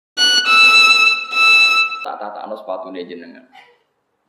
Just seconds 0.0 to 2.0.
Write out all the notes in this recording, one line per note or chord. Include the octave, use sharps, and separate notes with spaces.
F#6
E6
E6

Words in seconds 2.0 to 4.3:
tak tatakno sepatune jenengan.